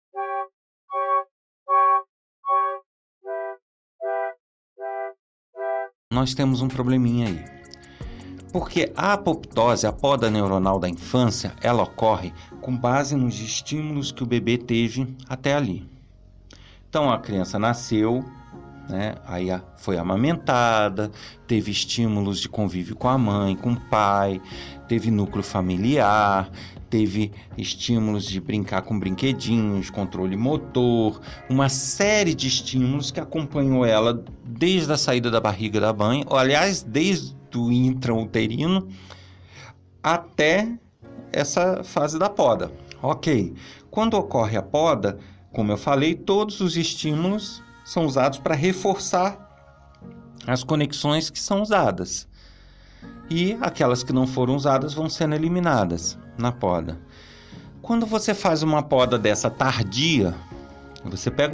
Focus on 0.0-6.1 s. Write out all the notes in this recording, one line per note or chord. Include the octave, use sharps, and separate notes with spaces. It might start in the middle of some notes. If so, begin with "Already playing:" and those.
G4 C#5 G5 C#6
G4 C#5 G5 C#6
G4 C#5 G5 C#6
G4 C#5 G5 C#6
G4 B4 E5
G4 B4 E5
G4 B4 E5
G4 B4 E5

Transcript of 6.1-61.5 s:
nós temos um probleminha aí. Porque a apoptose, a poda neuronal da infância, ela ocorre com base nos estímulos que o bebê teve até ali. Então a criança nasceu, né? Aí foi amamentada, teve estímulos de convívio com a mãe, com o pai, teve núcleo familiar, teve estímulos de brincar com brinquedinhos, controle motor, uma série de estímulos que acompanhou ela desde a saída da barriga da mãe, ou aliás, desde o intrauterino até essa fase da poda. Ok, quando ocorre a poda, como eu falei, todos os estímulos são usados para reforçar as conexões que são usadas. E aquelas que não foram usadas vão sendo eliminadas na poda. Quando você faz uma poda dessa tardia, você pega